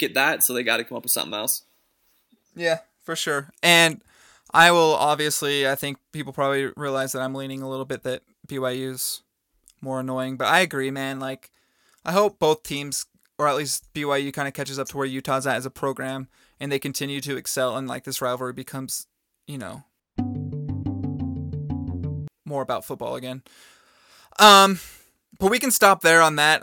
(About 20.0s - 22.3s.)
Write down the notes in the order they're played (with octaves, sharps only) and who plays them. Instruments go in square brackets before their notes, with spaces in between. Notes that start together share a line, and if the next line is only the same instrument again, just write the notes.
[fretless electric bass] G2 B3 C#4
D3
D3
G2 C4 D4
G2 C4 D4
D3 B3 C#4
F2 A#3 C4
D3
D3
F2 B3 C#4
F2
D3